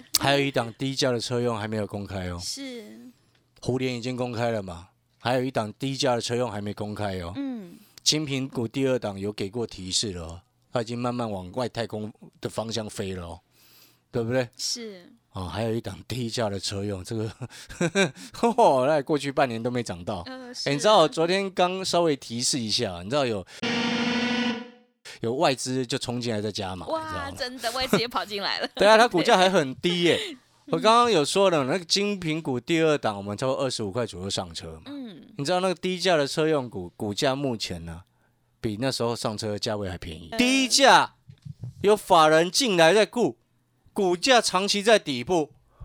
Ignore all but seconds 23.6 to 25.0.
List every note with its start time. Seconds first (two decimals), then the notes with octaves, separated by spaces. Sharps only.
23.63 A#3 B3